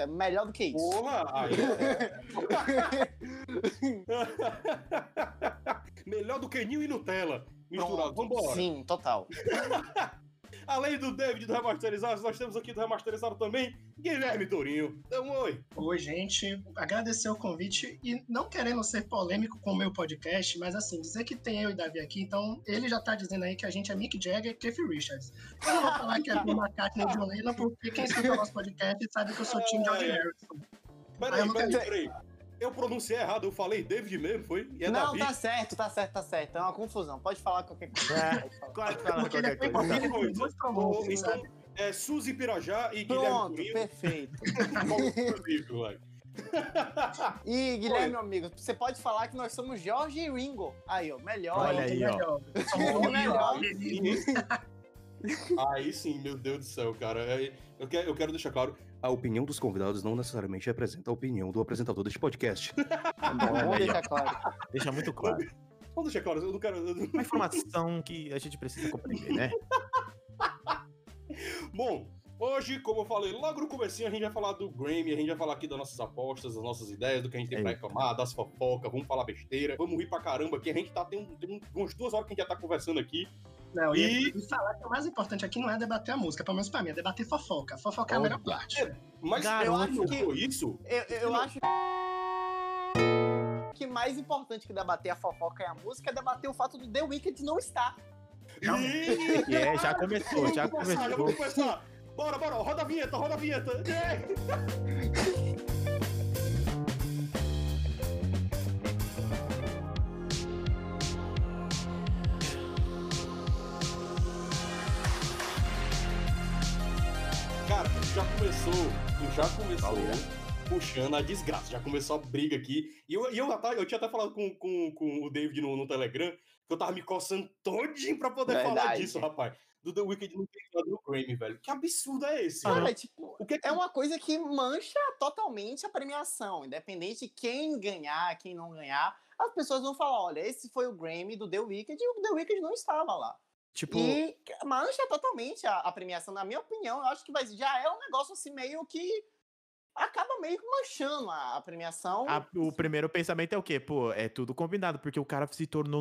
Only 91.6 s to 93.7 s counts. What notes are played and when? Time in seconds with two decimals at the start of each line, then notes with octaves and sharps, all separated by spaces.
91.63 F#4 G5 A#5
92.95 A#2 B3 A4 D#5